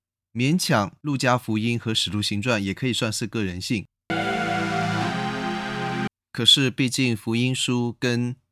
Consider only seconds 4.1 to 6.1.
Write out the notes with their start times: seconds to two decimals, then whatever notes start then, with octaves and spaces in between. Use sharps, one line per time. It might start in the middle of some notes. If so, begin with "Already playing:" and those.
Already playing: A2 E3 G3 F5 F#5
4.21 F#5
5.01 C3 F3 G#3 G5